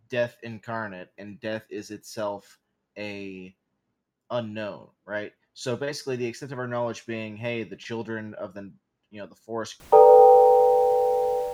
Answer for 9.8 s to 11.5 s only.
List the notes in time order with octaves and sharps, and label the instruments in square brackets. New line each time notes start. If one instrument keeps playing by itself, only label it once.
[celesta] A4 B4 D5 G5 A#5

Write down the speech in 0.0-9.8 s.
death incarnate, and death is itself a unknown, right? So basically, the extent of our knowledge being, hey, the children of the you know the forest